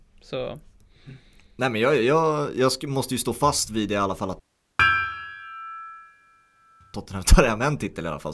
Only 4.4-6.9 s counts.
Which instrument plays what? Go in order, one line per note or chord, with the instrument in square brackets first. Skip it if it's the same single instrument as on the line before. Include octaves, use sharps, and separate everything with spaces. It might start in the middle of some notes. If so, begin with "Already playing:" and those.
[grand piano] E6 G6 G#6 D7 F7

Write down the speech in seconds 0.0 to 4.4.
så Nej men jag, jag, jag måste ju stå fast vid det i alla fall att